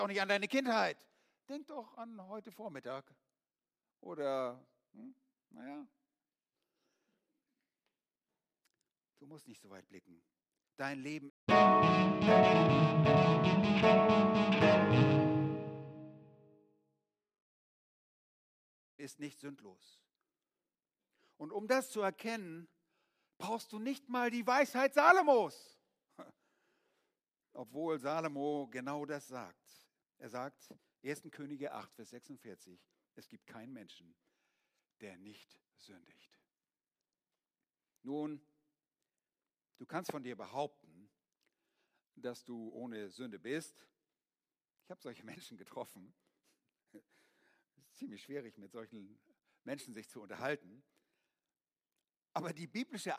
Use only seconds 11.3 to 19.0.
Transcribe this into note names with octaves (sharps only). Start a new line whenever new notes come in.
G#3 A3 D#4 F#4 C#5
E3
F#3
G#3
F#3 A3 D#4 F#4 C#5
F#3
E3
C#3
D#3
C#3 A3 D#4 F#4 C#5
F#3
E3
F#3
G#3
F#3 A3 D#4 F#4 C#5
G#3
G#3
G#2 D#3 F#3 G#3
B2
C#3